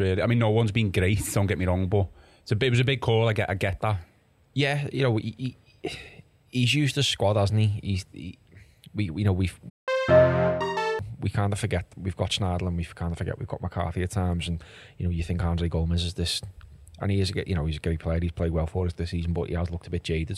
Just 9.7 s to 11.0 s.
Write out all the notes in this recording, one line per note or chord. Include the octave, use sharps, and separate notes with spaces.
C5
F2 C3 F3 D#5 E6
G4 A#5 D6
A4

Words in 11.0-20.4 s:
we kind of forget we've got Schneiderlin and we kind of forget we've got McCarthy at times, and you know you think Andre Gomes is this, and he is you know he's a great player. He's played well for us this season, but he has looked a bit jaded.